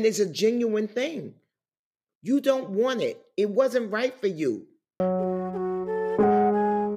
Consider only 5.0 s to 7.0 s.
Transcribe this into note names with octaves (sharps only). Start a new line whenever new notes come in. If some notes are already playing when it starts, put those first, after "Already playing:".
Already playing: F#3
G#4
F#4
G#4
F#4
A4
G#3 F#5 G#5
G#5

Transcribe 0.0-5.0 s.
it's a genuine thing. You don't want it. It wasn't right for you.